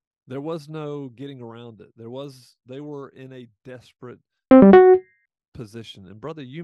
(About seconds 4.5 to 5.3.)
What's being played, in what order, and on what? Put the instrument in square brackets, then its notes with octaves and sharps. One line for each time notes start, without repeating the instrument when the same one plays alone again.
[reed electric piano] C4
G3
F#4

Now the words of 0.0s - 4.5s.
There was no getting around it. There was they were in a desperate